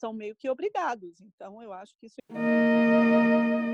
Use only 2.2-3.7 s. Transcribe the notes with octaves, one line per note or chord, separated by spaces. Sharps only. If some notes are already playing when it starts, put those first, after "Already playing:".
A#3 D#5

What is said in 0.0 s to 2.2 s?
são meio que obrigados. Então eu acho que isso